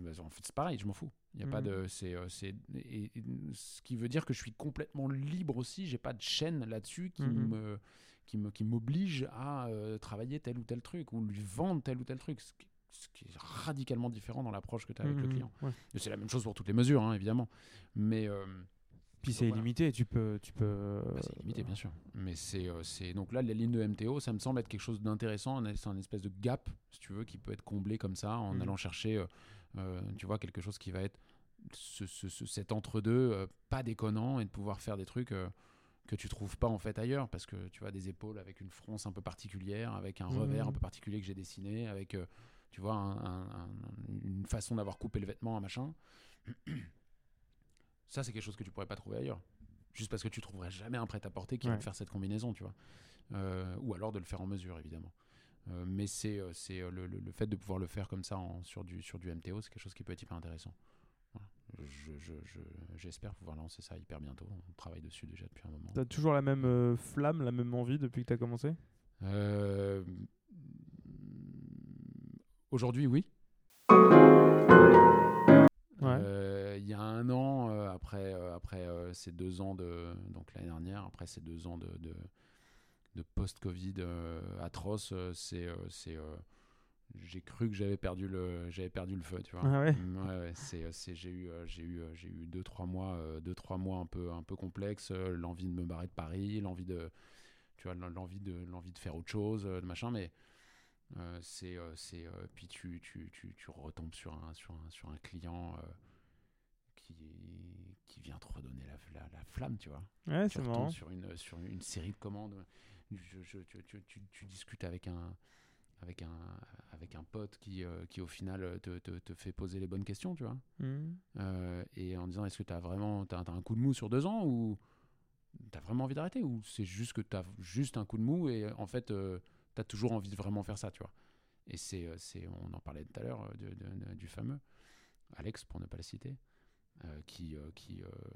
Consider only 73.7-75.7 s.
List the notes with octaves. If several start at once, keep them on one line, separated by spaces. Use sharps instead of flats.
F#3 A3 C#6 D#6
D#3 C4 F4 F#4 G#4
E1 F2 A4 A#4 C6 F#6
A#5
A2 D#3 C#4 D#4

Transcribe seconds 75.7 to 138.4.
Ouais. Il y a un an, euh, après, euh, après euh, ces deux ans de. Donc l'année dernière, après ces deux ans de, de, de post-Covid euh, atroce, euh, c'est. euh, c'est euh, j'ai cru que j'avais perdu le j'avais perdu le feu tu vois Ah ouais Mm, ouais, c'est euh, c'est j'ai eu euh, j'ai eu euh, j'ai eu deux trois mois euh, deux trois mois un peu un peu complexes euh, l'envie de me barrer de Paris l'envie de tu vois l'envie de l'envie de faire autre chose euh, de machin mais euh, c'est euh, c'est euh, puis tu, tu, tu, tu retombes sur un sur un sur un client euh, qui qui vient te redonner la, la, la flamme tu vois Ouais, tu c'est marrant. sur une sur une série de commandes Je- je- tu, tu, tu, tu discutes avec un avec un avec un pote qui euh, qui au final te, te, te fait poser les bonnes questions tu vois. Euh, et en disant est-ce que tu as vraiment t'as, t'as un coup de mou sur deux ans ou tu as vraiment envie d'arrêter ou c'est juste que tu as juste un coup de mou et en fait tu as toujours envie de vraiment faire ça tu vois. Et c'est, euh, on en parlait tout à l'heure euh, du fameux Alex pour ne pas le citer euh, qui qui